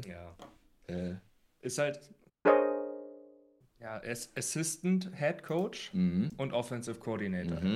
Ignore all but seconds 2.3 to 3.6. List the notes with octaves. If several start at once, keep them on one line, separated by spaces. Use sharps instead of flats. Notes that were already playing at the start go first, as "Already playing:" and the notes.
D4 G#4 A#4 C5 C#5 D#5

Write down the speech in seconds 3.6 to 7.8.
ja, er ist Assistant Head Coach mhm. und Offensive Coordinator Mhm.